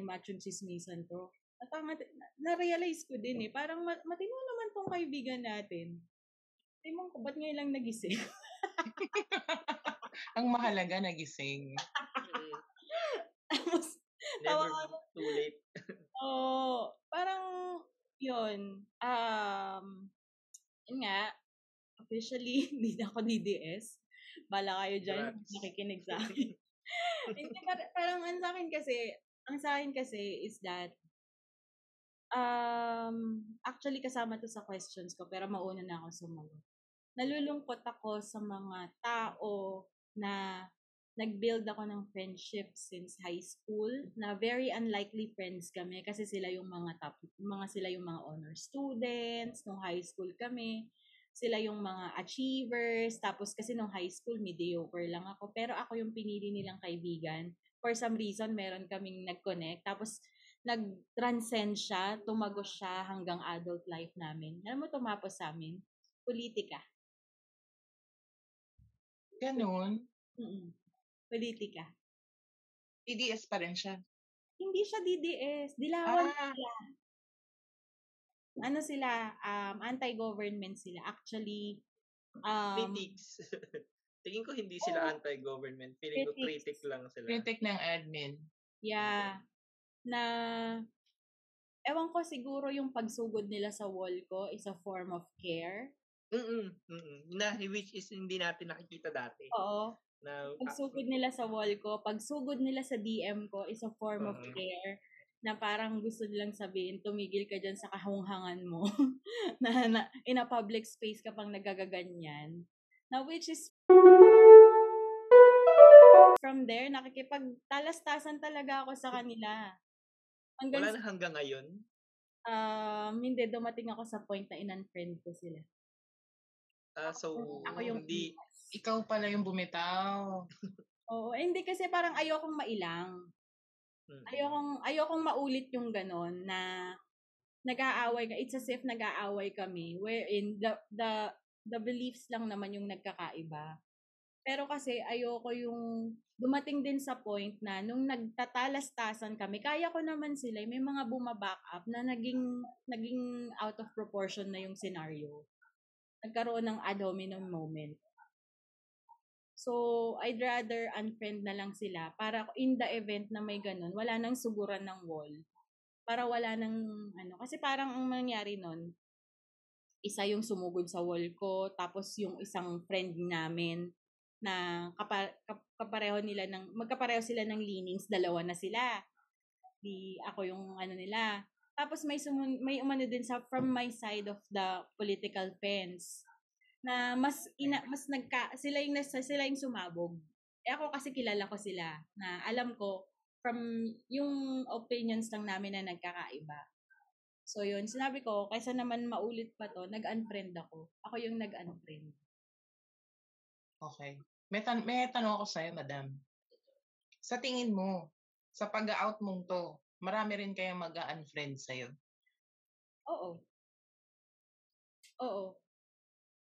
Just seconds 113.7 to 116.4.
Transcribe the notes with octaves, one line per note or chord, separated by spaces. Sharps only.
F#4
F#4
A4
B4
E5
D5
D5
B4
F#4